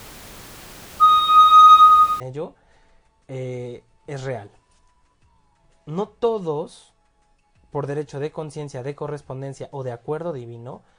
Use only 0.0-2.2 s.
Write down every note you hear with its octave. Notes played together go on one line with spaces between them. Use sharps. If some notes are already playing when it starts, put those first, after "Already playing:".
D#6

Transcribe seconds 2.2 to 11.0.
ello, eh, es real. No todos, por derecho de conciencia, de correspondencia o de acuerdo divino,